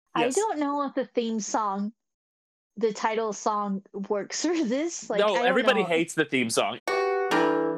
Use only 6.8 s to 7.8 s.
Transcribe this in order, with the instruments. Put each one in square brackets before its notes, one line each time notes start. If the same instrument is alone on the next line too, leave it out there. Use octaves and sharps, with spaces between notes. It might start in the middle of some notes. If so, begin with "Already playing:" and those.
[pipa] F#4 [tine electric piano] G4 B4
[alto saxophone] E3 [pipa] G3 [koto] D4 A#4 [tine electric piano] A4